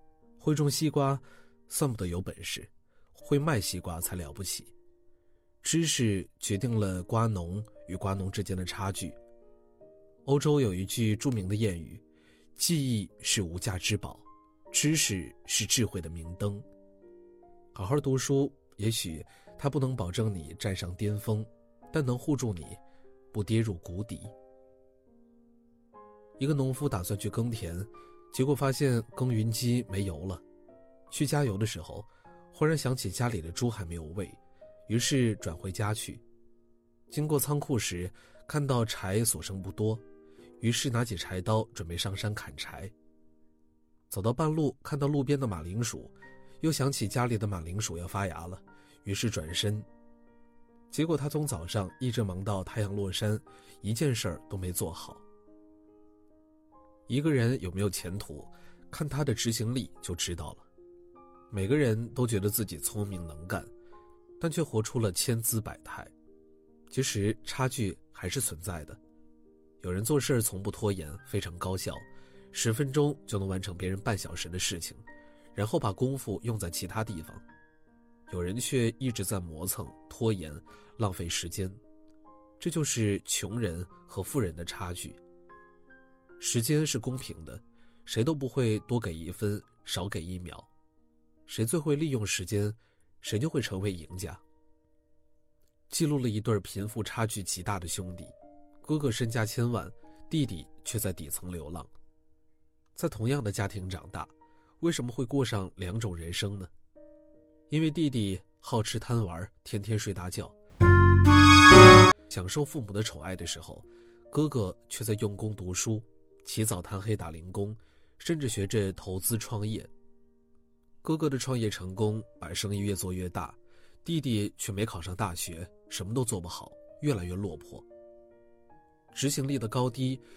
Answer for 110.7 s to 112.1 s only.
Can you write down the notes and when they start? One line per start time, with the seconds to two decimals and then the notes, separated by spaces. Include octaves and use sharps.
110.81 F#1 F4
111.25 D4 C#6 D#6 G#6
111.70 G#1 A2 F#3 G3